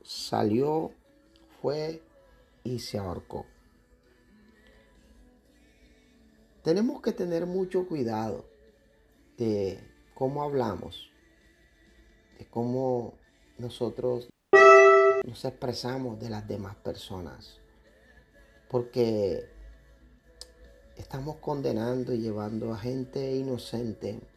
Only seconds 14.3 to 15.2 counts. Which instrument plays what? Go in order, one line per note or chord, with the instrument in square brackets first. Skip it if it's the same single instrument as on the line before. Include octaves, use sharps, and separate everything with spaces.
[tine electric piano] G4 [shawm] E5